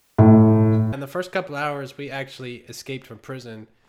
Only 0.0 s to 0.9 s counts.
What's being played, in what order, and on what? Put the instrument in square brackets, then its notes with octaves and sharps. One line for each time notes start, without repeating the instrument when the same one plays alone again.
[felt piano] A2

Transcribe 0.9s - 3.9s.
in the first couple hours, we actually escaped from prison,